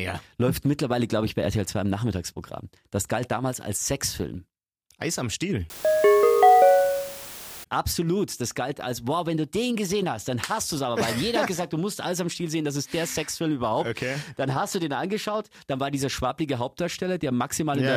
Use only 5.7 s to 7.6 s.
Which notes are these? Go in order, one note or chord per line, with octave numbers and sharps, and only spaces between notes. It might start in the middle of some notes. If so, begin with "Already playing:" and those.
D#5
G#4
A#4
F#5
C#5